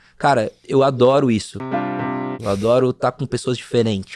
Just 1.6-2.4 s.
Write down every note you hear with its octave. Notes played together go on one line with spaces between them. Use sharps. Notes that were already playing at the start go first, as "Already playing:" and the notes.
Already playing: C3
G3 D4 F4
C3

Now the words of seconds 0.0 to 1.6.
Cara, eu adoro isso.